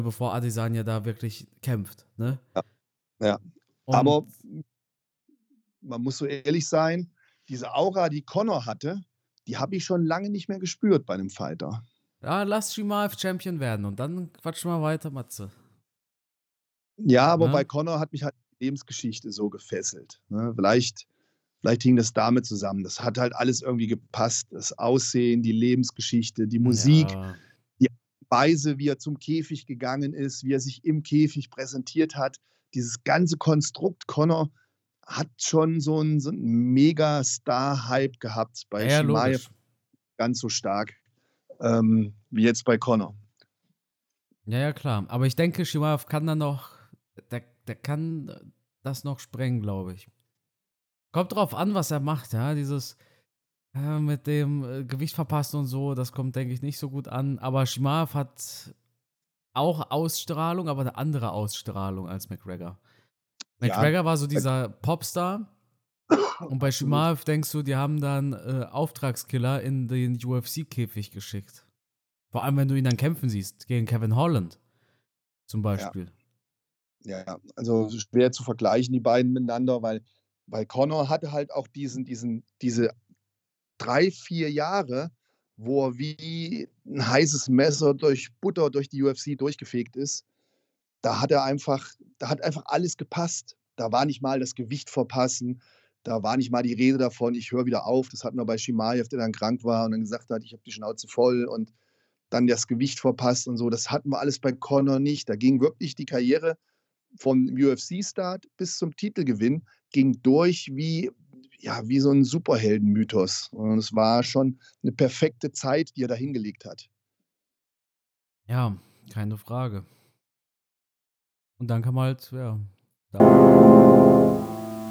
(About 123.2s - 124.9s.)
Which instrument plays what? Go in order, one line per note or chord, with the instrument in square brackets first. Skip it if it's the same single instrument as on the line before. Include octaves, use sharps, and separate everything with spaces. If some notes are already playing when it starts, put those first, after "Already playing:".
Already playing: [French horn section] E2 C3 G#3 C4 F4 [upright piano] A2
[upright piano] A2